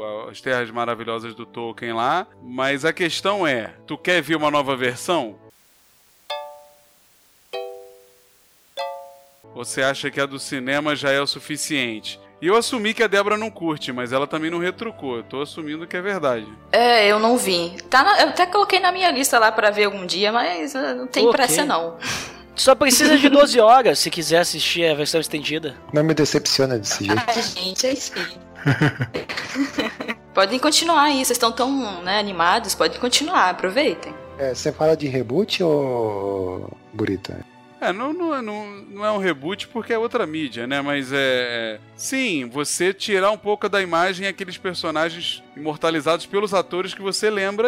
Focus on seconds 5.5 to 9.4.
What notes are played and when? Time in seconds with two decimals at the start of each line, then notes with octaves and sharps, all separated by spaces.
6.30 D5 F#5 A5 D6
7.53 G4 B4 E5 G5
8.77 C#5 F5 A5 D6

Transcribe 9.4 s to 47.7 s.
Ou você acha que a do cinema já é o suficiente? E eu assumi que a Débora não curte, mas ela também não retrucou. Eu tô assumindo que é verdade. É, eu não vi. Tá na- eu até coloquei na minha lista lá pra ver algum dia, mas eh, não tem Ok. pressa não. Só precisa de 12 horas se quiser assistir a versão estendida. Não me decepciona desse jeito. Ai, gente, é isso aí. Podem continuar aí, vocês estão tão né, animados, podem continuar, aproveitem. É, você fala de reboot ou Burita? É, não, não, é- não, não é um reboot porque é outra mídia, né? Mas é, é. Sim, você tirar um pouco da imagem aqueles personagens imortalizados pelos atores que você lembra